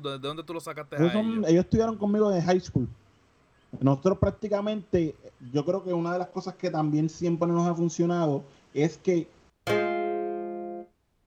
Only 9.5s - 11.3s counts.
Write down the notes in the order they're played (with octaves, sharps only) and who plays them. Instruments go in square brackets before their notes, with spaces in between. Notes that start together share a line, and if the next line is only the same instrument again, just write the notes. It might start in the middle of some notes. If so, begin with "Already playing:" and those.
[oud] F3 G#3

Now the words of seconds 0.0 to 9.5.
¿De dónde tú lo sacaste ellos, ellos? estudiaron conmigo de high school. Nosotros prácticamente, yo creo que una de las cosas que también siempre nos ha funcionado es que